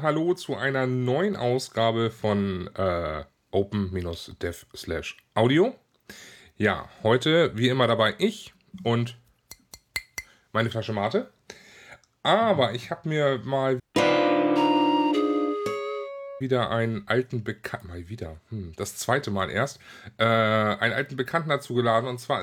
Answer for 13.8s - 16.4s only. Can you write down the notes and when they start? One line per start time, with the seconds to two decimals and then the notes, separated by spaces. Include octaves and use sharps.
13.96 D4 D#4 F4 B4 C5
14.56 A#5
15.14 G#4
15.66 C#5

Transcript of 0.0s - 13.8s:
Hallo zu einer neuen Ausgabe von äh, Open-Dev slash Audio. Ja, heute wie immer dabei ich und meine Flasche Mate. Aber ich habe mir mal